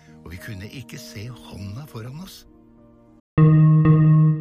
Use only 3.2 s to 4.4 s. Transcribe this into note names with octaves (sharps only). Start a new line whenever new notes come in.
D#3
D#3